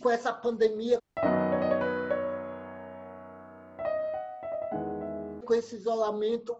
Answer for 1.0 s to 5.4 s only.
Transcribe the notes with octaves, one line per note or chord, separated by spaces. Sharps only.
E5
F#2 D#3 F#3 B3 D#5
C#5
D#5
C#5
B4
C#5
E5
D#5
F#5
E5
D#5
E5
E2 D#3 G#3 F#5
E5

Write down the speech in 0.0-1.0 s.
com essa pandemia,